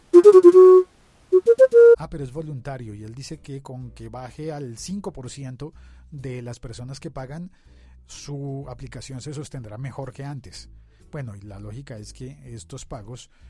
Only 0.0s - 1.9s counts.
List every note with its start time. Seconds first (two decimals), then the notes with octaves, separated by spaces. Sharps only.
0.14 F4
0.24 G#4
0.33 F#4
0.44 F4
0.54 F#4
1.32 F#4
1.47 A#4
1.59 C5
1.73 A#4